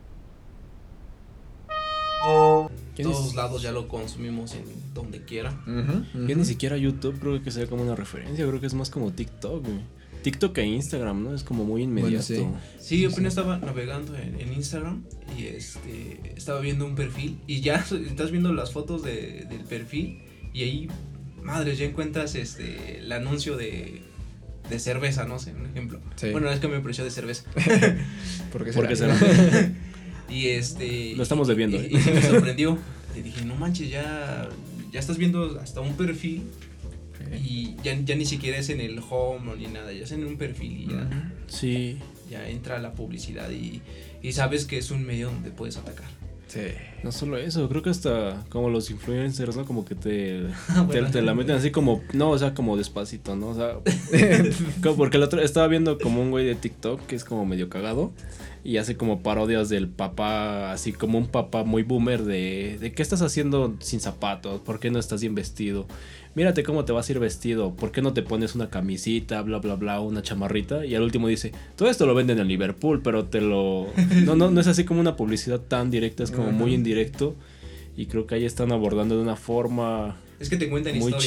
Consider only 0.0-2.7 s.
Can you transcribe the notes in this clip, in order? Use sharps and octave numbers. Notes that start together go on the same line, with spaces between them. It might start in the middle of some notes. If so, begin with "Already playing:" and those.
D#5
D#3 A5